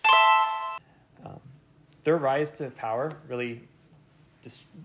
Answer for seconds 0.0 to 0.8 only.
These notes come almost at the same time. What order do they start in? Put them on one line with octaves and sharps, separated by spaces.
A5 C6 E5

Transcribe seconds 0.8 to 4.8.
Um, their rise to power really dis-